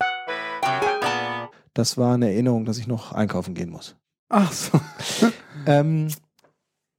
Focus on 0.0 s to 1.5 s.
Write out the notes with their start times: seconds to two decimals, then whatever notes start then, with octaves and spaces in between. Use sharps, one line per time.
0.01 F#5
0.27 A2 E3 B4
0.63 F#2 C3 F#3 G5
0.82 G#4 G5 G#5
1.02 A#2 B3 D5 A5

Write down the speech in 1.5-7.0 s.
das war eine Erinnerung, dass ich noch einkaufen gehen muss. Ach so. Ähm,